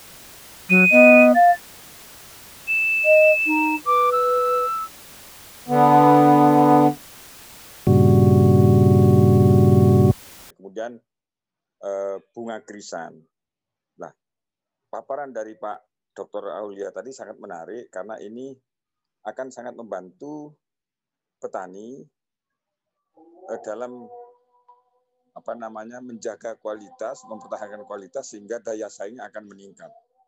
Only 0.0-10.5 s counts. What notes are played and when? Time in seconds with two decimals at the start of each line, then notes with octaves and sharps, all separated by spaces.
0.70 F#3 D#7
0.92 B3 D#5
1.35 F5 A6
2.68 E7
3.05 D#5
3.46 D#4
3.86 B4 D6
4.12 E6
5.68 D3 B3
7.87 G2 A#2 C#3 G3 F#4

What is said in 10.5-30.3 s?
Kemudian uh, bunga krisan paparan dari Pak Dr. Aulia tadi sangat menarik karena ini akan sangat membantu petani eh, dalam apa namanya menjaga kualitas, mempertahankan kualitas sehingga daya saing akan meningkat.